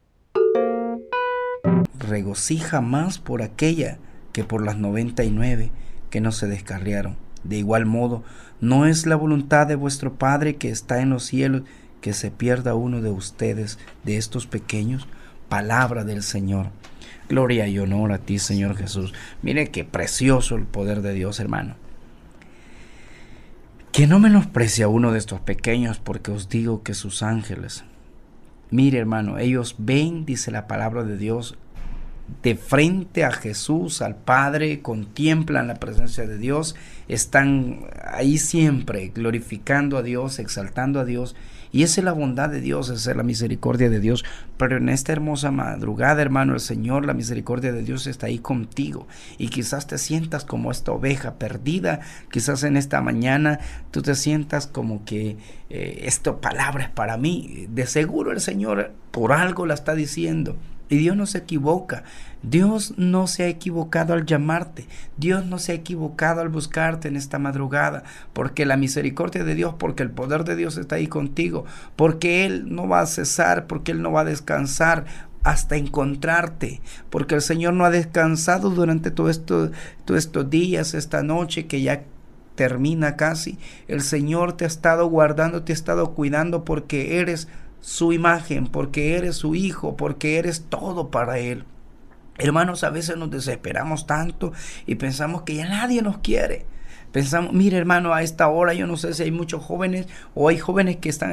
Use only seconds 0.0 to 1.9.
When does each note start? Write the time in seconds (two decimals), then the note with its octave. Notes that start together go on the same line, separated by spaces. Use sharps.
0.35 F#4 G4 A4
0.55 A#3 C5
1.13 B4
1.65 G#1 B2 F3 G3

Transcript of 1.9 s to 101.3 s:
regocija más por aquella que por las noventa y nueve que no se descarriaron. De igual modo, no es la voluntad de vuestro Padre que está en los cielos que se pierda uno de ustedes, de estos pequeños. Palabra del Señor. Gloria y honor a ti, Señor Jesús. Mire qué precioso el poder de Dios, hermano. Que no menosprecie a uno de estos pequeños, porque os digo que sus ángeles, mire hermano, ellos ven, dice la palabra de Dios, de frente a Jesús, al Padre, contemplan la presencia de Dios, están ahí siempre glorificando a Dios, exaltando a Dios. Y esa es la bondad de Dios, esa es la misericordia de Dios. Pero en esta hermosa madrugada, hermano, el Señor, la misericordia de Dios está ahí contigo. Y quizás te sientas como esta oveja perdida. Quizás en esta mañana tú te sientas como que eh, esta palabra es para mí. De seguro el Señor por algo la está diciendo. Y Dios no se equivoca. Dios no se ha equivocado al llamarte. Dios no se ha equivocado al buscarte en esta madrugada. Porque la misericordia de Dios, porque el poder de Dios está ahí contigo. Porque Él no va a cesar, porque Él no va a descansar hasta encontrarte. Porque el Señor no ha descansado durante todos estos días, esta noche que ya termina casi. El Señor te ha estado guardando, te ha estado cuidando porque eres su imagen, porque eres su hijo, porque eres todo para Él. Hermanos, a veces nos desesperamos tanto y pensamos que ya nadie nos quiere. Pensamos, mire hermano, a esta hora yo no sé si hay muchos jóvenes o hay jóvenes que están